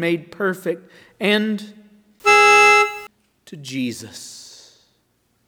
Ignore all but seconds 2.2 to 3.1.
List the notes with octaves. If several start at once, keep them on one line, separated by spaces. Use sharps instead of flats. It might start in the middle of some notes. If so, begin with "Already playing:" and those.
G#4 E6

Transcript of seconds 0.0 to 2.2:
made perfect, and